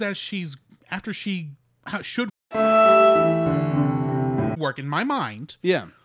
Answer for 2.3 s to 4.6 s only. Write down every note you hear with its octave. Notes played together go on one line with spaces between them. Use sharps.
A3 E5
G3
E3
D3
C3
D3
C3
A2